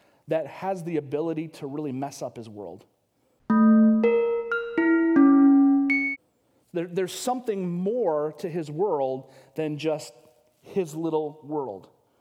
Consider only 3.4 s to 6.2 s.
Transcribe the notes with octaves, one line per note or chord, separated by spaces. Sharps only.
A3
A#4
F6
E4
C#4
C#7